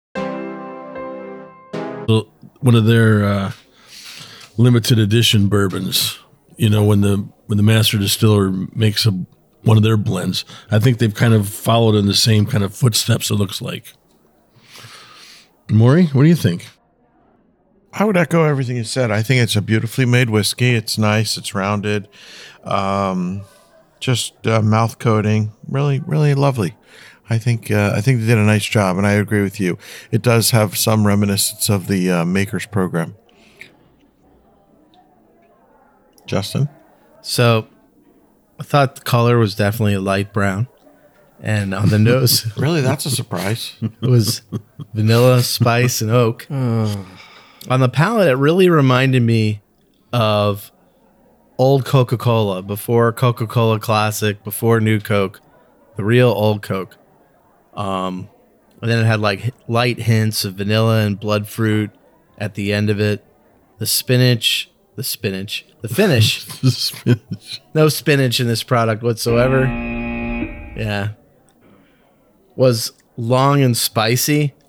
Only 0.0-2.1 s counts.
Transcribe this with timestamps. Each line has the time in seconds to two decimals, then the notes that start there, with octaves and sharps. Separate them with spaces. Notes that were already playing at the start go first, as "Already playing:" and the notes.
0.15 E3 G3 C4 C5
0.95 C5
1.73 C3 E3 G#3